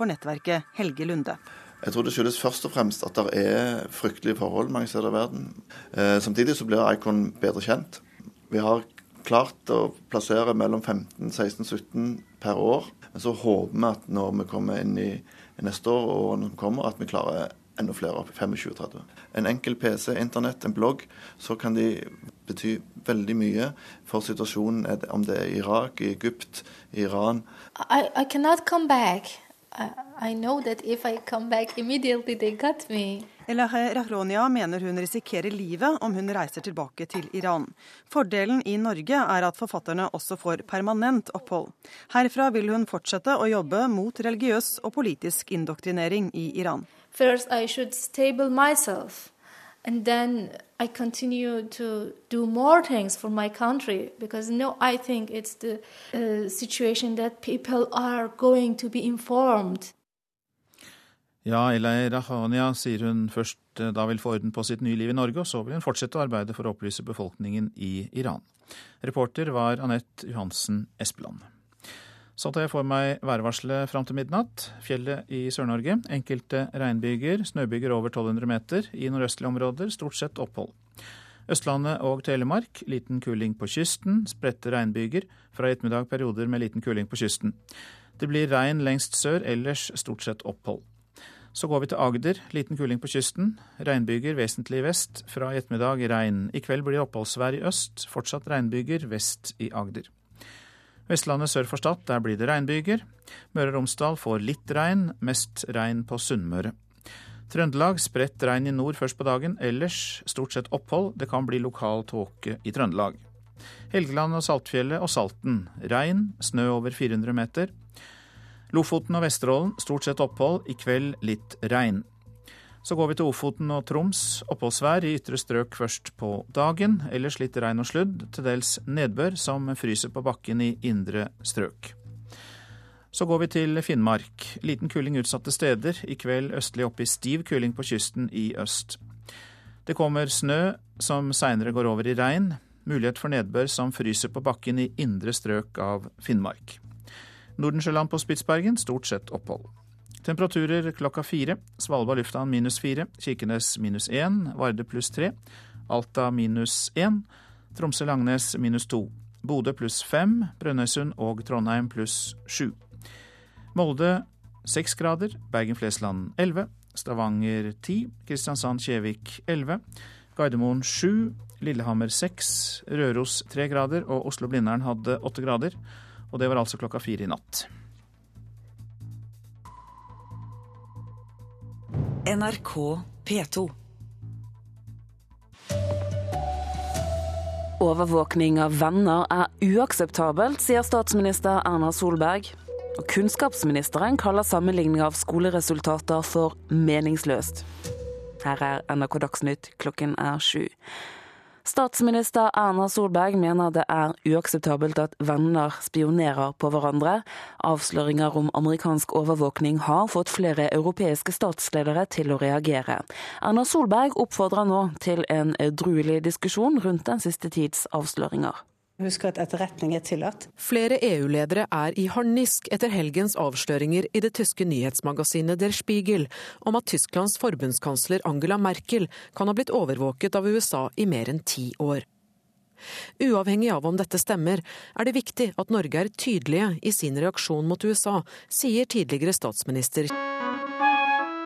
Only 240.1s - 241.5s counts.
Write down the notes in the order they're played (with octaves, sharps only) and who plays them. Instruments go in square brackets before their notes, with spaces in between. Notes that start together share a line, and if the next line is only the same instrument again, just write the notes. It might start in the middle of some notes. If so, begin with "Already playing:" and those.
Already playing: [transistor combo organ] C#4
B3
C#4
C#4
[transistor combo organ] D4 [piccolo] G#5
[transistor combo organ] C#4
C#4
E4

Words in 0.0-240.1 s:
for nettverket Helge Lunde. Jeg tror det skyldes først og fremst at det er fryktelige forhold mange steder i verden. Eh, samtidig så blir Icon bedre kjent. Vi har klart å plassere mellom 15, 16, 17 per år. Men så håper vi at når vi kommer inn i, i neste år og årene som kommer, at vi klarer enda flere, opp 25-30. En enkel PC, internett, en blogg, så kan de bety veldig mye for situasjonen, om det er i Irak, i Egypt, i Iran. I, I cannot come back. I, know that if I come back immediately, they got me. Elahe Rahronia mener hun risikerer livet om hun reiser tilbake til Iran. Fordelen i Norge er at forfatterne også får permanent opphold. Herfra vil hun fortsette å jobbe mot religiøs og politisk indoktrinering i Iran. First, I should stable myself. And then I continue to do more things for my country because no, I think it's the uh, situation that people are going to be informed. Ja, Elay Rahania sier hun først eh, da vil få orden på sitt nye liv i Norge, og så vil hun fortsette å arbeide for å opplyse befolkningen i Iran. Reporter var Anette Johansen Espeland. Så tar jeg for meg værvarselet fram til midnatt. Fjellet i Sør-Norge. Enkelte regnbyger, snøbyger over 1200 meter. I nordøstlige områder stort sett opphold. Østlandet og Telemark liten kuling på kysten. Spredte regnbyger. Fra i ettermiddag perioder med liten kuling på kysten. Det blir regn lengst sør, ellers stort sett opphold. Så går vi til Agder. Liten kuling på kysten. Regnbyger vesentlig vest. Fra i ettermiddag regn. I kveld blir det oppholdsvær i øst. Fortsatt regnbyger vest i Agder. Vestlandet sør for Stad, der blir det regnbyger. Møre og Romsdal får litt regn, mest regn på Sunnmøre. Trøndelag spredt regn i nord først på dagen, ellers stort sett opphold. Det kan bli lokal tåke i Trøndelag. Helgeland og Saltfjellet og Salten. Regn, snø over 400 meter. Lofoten og Vesterålen stort sett opphold, i kveld litt regn. Så går vi til Ofoten og Troms. Oppholdsvær i ytre strøk først på dagen. Ellers litt regn og sludd, til dels nedbør som fryser på bakken i indre strøk. Så går vi til Finnmark. Liten kuling utsatte steder. I kveld østlig oppe i stiv kuling på kysten i øst. Det kommer snø som seinere går over i regn. Mulighet for nedbør som fryser på bakken i indre strøk av Finnmark. Nordensjøland på Spitsbergen stort sett opphold. Temperaturer klokka fire. Svalbard lufthavn minus fire. Kirkenes minus én. Varde pluss tre. Alta minus én. Tromsø-Langnes minus to. Bodø pluss fem. Brønnøysund og Trondheim pluss sju. Molde seks grader. Bergen-Flesland elleve. Stavanger ti. Kristiansand-Kjevik elleve. Gardermoen sju. Lillehammer seks. Røros tre grader. Og Oslo-Blindern hadde åtte grader. Og det var altså klokka fire i natt. NRK P2. Overvåkning av venner er uakseptabelt, sier statsminister Erna Solberg. Og kunnskapsministeren kaller sammenligning av skoleresultater for meningsløst. Her er NRK Dagsnytt, klokken er sju. Statsminister Erna Solberg mener det er uakseptabelt at venner spionerer på hverandre. Avsløringer om amerikansk overvåkning har fått flere europeiske statsledere til å reagere. Erna Solberg oppfordrer nå til en edruelig diskusjon rundt den siste tids avsløringer. Husk at etterretning er tillatt. Flere EU-ledere er i harnisk etter helgens avsløringer i det tyske nyhetsmagasinet Der Spiegel om at Tysklands forbundskansler Angela Merkel kan ha blitt overvåket av USA i mer enn ti år. Uavhengig av om dette stemmer, er det viktig at Norge er tydelige i sin reaksjon mot USA, sier tidligere statsminister